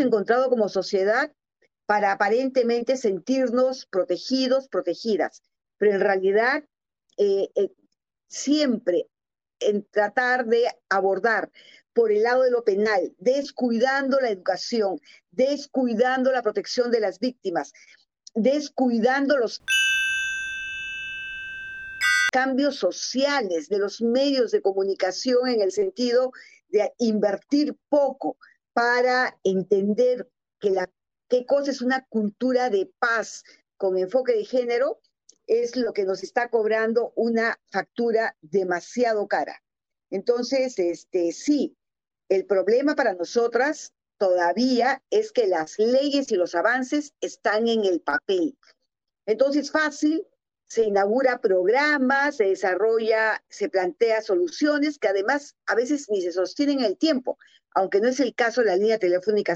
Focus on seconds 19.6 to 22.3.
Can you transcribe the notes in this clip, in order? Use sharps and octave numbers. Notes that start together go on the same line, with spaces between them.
G6 E7 F#7
D#6 F#6 G6 B6 C#7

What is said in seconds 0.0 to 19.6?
encontrado como sociedad para aparentemente sentirnos protegidos, protegidas. Pero en realidad, eh, eh, siempre en tratar de abordar por el lado de lo penal, descuidando la educación, descuidando la protección de las víctimas, descuidando los